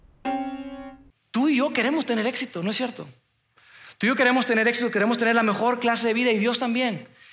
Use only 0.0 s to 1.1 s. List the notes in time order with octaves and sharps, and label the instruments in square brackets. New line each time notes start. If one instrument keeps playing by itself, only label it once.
[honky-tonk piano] C4 C#4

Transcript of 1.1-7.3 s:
tú y yo queremos tener éxito, ¿no es cierto? Tú y yo queremos tener éxito, queremos tener la mejor clase de vida y Dios también.